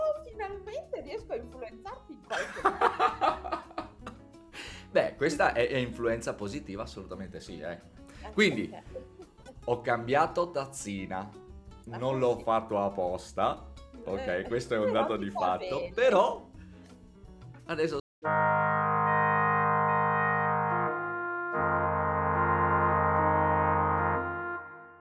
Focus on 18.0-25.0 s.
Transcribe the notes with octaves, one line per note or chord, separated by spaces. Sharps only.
G#2 D#3 G#3 A#4
D#5
D#5
F4
F2 D#3 G#3
F4
D#4
F4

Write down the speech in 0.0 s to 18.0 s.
finalmente riesco a influenzarti in qualche modo. Beh, questa è, è, influenza positiva, assolutamente sì. Eh. Quindi ho cambiato tazzina, non l'ho fatto apposta, ok? Eh, questo è un dato di fatto, però adesso